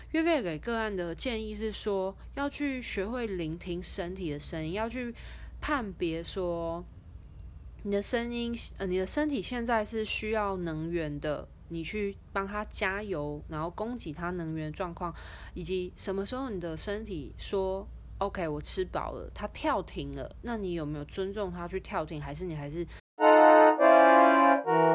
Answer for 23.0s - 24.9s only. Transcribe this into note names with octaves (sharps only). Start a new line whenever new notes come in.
D#4 F4 A4 F#5 A#5
C#4 E4 F4 C5 D5
E3 F#4 A#4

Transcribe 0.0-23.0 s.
约菲尔给个案的建议是说，要去学会聆听身体的声音，要去判别说你的声音，呃，你的身体现在是需要能源的，你去帮他加油，然后供给他能源状况，以及什么时候你的身体说。OK，我吃饱了，他跳停了，那你有没有尊重他去跳停，还是你还是